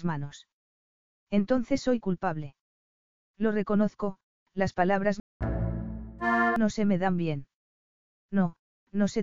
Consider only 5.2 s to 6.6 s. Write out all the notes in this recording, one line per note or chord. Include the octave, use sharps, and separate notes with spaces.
A#1 A2
A#3 F4